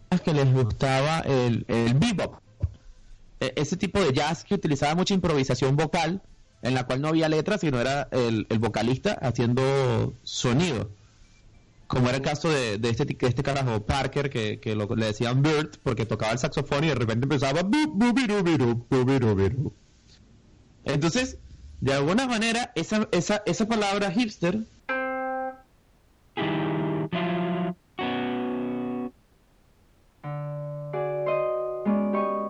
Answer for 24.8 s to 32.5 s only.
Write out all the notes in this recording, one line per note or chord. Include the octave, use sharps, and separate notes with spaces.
C4
D#3 G3 D#4 E4 G4 G#4
F3 F#3 E4 F4
B3 C#4 F#4
D3
F#4 G#4 D5
C5 D#5
G#3 B3 C#4 D5
G4 B4 D#5 C#6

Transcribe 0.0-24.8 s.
que les gustaba el, el bebop. E- ese tipo de jazz que utilizaba mucha improvisación vocal, en la cual no había letras, sino era el, el vocalista haciendo sonido. Como era el caso de, de este, de este carajo Parker, que, que lo- le decían Bert, porque tocaba el saxofón y de repente empezaba. Entonces, de alguna manera, esa, esa, esa palabra hipster